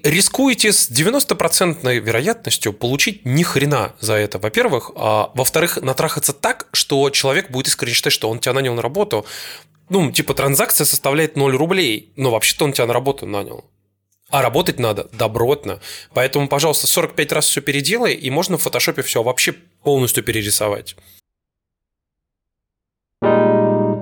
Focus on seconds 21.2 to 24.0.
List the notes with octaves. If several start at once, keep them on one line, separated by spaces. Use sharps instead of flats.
A#2 G3 G#3 D#4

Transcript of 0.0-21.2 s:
рискуете с 90% вероятностью получить ни хрена за это, во-первых, а во-вторых, натрахаться так, что человек будет искренне считать, что он тебя нанял на работу, ну, типа, транзакция составляет 0 рублей, но вообще-то он тебя на работу нанял. А работать надо добротно. Поэтому, пожалуйста, 45 раз все переделай, и можно в фотошопе все вообще полностью перерисовать.